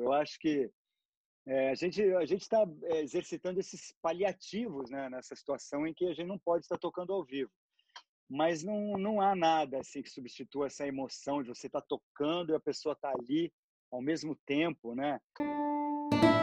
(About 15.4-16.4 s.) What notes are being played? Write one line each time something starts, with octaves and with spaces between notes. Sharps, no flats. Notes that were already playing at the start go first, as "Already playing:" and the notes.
Already playing: D4
D4
E4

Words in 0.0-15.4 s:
Eu acho que é, a gente a gente está é, exercitando esses paliativos né, nessa situação em que a gente não pode estar tocando ao vivo mas não, não há nada assim que substitua essa emoção de você estar tá tocando e a pessoa estar tá ali ao mesmo tempo, né?